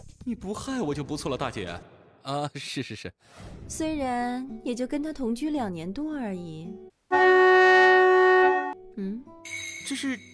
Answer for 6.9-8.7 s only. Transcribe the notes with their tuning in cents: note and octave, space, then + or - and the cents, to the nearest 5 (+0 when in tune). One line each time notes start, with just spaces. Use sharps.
D4 -40 F#4 +0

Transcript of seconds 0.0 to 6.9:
你不害我就不错了，大姐。啊，是是是。虽然也就跟他同居两年多而已，